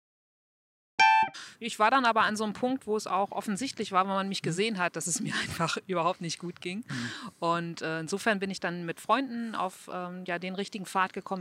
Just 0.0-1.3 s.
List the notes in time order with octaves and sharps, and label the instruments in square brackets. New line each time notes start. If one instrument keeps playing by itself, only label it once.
[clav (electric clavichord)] G5 [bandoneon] A5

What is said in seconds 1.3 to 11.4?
ich war dann aber an so einem Punkt, wo es auch offensichtlich war, wenn man mich mhm. gesehen hat, dass es mir einfach überhaupt nicht gut ging. Mhm. Und äh, insofern bin ich dann mit Freunden auf ähm, ja, den richtigen Pfad gekommen,